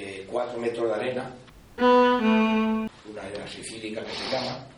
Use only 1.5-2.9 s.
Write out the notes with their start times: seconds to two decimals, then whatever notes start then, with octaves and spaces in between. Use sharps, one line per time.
1.79 B3
2.22 A3